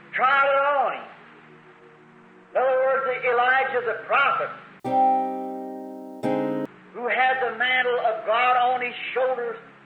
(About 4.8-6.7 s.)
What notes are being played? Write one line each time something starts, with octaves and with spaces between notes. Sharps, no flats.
G3 C4 D#4 G4
D3 G#3 C4 D#4 G#4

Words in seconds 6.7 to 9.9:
who had the mantle of God on his shoulders,